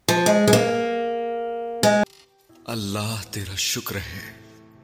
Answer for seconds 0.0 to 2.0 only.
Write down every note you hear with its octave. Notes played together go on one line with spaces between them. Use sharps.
F3
G#3
G#3
A#3
G#3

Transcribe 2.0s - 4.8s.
اللہ تیرا شکر ہے۔